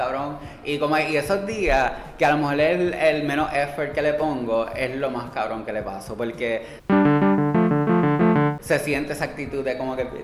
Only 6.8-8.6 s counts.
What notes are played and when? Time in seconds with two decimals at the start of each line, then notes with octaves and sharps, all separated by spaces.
6.89 G3 D4
7.05 D3
7.22 G3 D4
7.38 D3
7.54 F3 A3
7.71 D3
7.87 F3 A3
8.03 D3
8.19 F3 A3
8.35 D3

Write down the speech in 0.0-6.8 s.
cabrón. Y como y esos días que a lo mejor el, el menos effort que le pongo es lo más cabrón que le paso. Porque